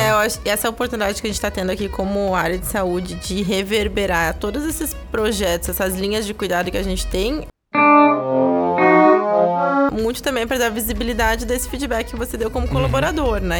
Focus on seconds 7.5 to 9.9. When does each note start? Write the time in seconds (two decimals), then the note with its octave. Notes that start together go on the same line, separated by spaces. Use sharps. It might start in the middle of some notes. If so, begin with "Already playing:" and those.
7.75 G#3 D4
8.01 C3
8.26 F2
8.51 F3
8.78 D#4 F#4
9.04 G#3
9.29 F3
9.56 C#4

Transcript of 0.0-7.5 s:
É, eu acho que essa é oportunidade que a gente está tendo aqui como área de saúde de reverberar todos esses projetos, essas linhas de cuidado que a gente tem,